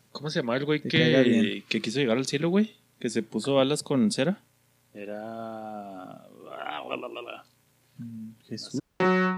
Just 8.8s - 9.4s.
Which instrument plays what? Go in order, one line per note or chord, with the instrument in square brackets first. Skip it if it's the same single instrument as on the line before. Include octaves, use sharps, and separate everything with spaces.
[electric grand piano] F#3